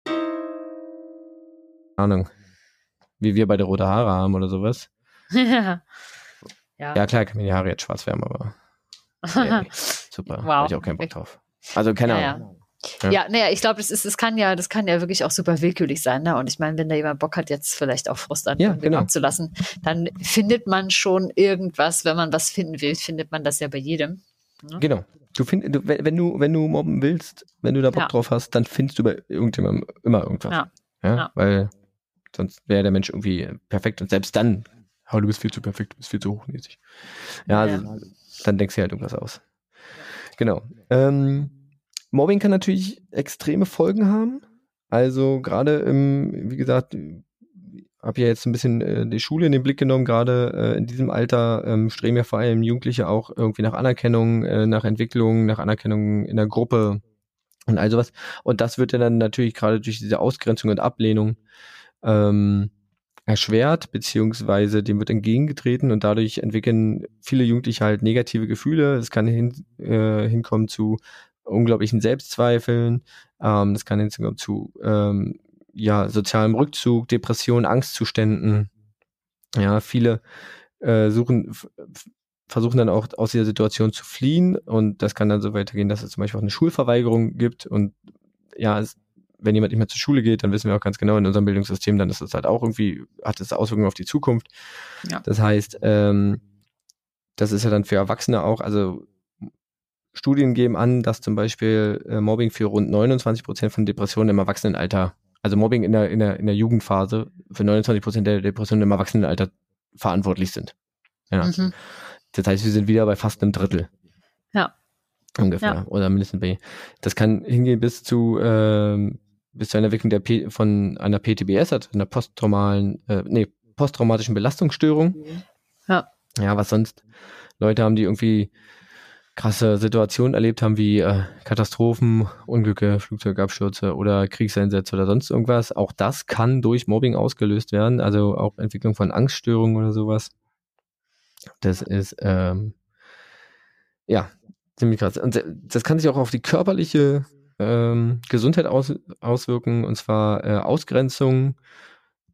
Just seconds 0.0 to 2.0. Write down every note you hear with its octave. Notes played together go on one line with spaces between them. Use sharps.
D#4 E4 C5 C#5